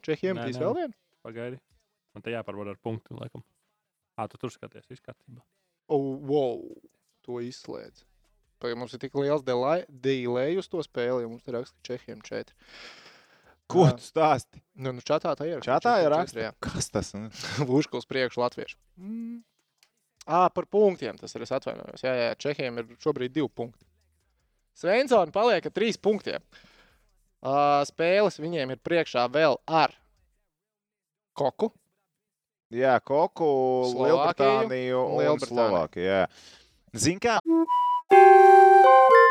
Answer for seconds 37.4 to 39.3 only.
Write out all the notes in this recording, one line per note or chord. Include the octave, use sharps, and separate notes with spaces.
E4
B5
F#4 G4 G5
C5 C6
A#4 C6 A6